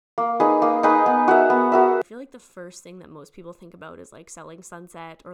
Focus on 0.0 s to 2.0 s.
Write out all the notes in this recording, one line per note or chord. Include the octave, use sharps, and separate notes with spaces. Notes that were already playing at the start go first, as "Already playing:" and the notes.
A#3
D#4 G#4 B4
A#3
D#4 G#4 B4
B3
F#4 A#4 E5
B3
F#4 A#4 E5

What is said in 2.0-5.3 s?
feel like the first thing that most people think about is like selling sunset or